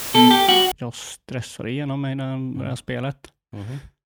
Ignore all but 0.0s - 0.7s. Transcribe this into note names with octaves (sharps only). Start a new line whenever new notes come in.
B2 A4
G4
G3 F#4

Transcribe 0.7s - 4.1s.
Jag stressade igenom mig den, det här Mm. spelet. Mhm.